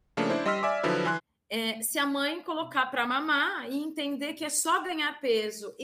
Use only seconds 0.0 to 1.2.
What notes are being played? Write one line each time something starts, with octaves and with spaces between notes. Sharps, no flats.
C#3 F3 A3 A#3 C#4 D4
D4 E4 C5
G3 D#5 C6 E6 F6 B6
D5 E5 G#5 D6
D3 F3 F#3 E4 B4
E3 G#5 C6 F#6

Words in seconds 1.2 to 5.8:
é, se a mãe colocar para mamar e entender que é só ganhar peso e